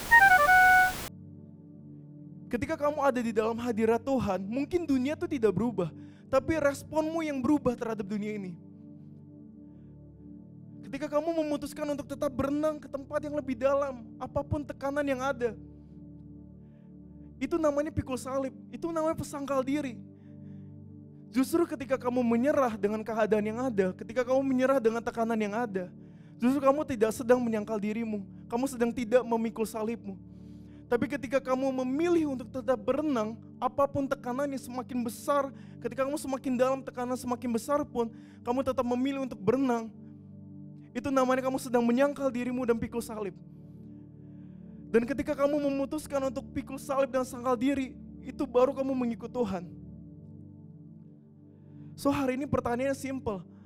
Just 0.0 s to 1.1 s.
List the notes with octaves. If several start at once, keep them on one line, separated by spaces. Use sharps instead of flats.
A#5
G5
F#5
D5
F#5